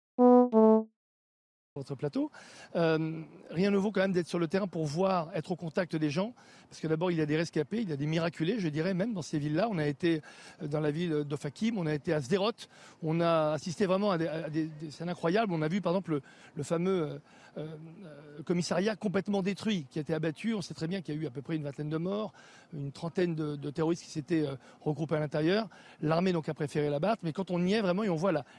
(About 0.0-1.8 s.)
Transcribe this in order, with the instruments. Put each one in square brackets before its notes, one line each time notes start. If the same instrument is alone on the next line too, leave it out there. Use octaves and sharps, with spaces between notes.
[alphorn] B3
A3